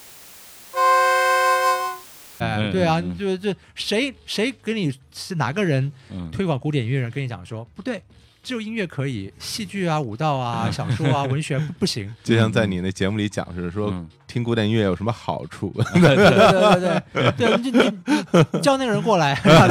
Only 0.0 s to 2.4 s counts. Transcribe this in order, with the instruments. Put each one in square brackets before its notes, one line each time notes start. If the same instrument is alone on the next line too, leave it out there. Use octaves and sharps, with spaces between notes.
[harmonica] F#4 C6 [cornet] C5